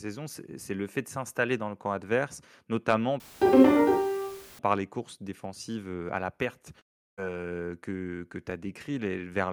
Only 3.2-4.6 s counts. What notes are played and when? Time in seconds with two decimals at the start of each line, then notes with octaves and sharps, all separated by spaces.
3.41 G4
3.53 C4
3.64 D4
3.76 A#4
3.87 G4